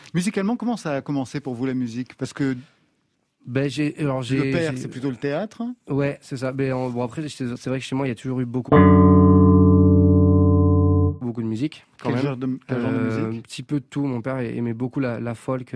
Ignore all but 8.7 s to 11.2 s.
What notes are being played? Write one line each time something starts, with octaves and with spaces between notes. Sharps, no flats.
F#2 D3